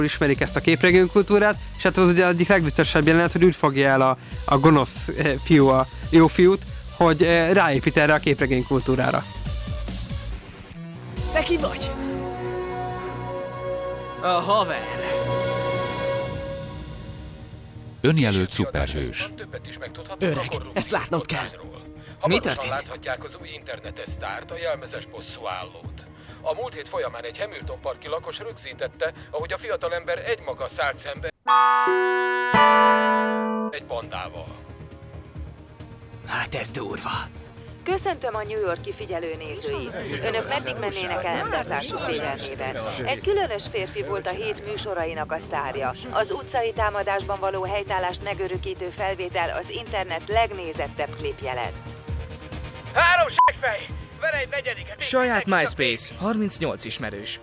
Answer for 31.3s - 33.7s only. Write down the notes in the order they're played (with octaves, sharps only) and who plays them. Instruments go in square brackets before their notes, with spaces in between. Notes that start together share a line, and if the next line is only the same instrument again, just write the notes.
[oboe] B3 [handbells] A5 C#6 D#6
[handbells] F#4
[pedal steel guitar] A3 B4 D5 [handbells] A5 B6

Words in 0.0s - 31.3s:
ismerik ezt a képregénykultúrát, és hát az ugye egyik legviccesebb jelenet, hogy úgy fogja el a, a gonosz fiú a jó fiút, hogy ráépít erre a képregénykultúrára. Te ki vagy? A haver. Önjelölt szuperhős. Többet is megtudhatunk Öreg, ezt látnod kell. Mi történt? láthatják az új internetes sztárt, a jelmezes bosszúállót. A múlt hét folyamán egy Hamilton parki lakos rögzítette, ahogy a fiatalember egymaga szállt szembe